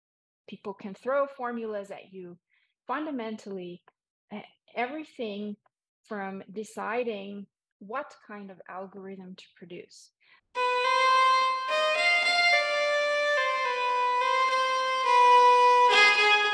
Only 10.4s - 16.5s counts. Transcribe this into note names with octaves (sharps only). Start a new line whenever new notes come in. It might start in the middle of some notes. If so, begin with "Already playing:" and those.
B4
C5
D#5
F5
F5
D5
C5
B4
C5
C5
B4
G#4
G#4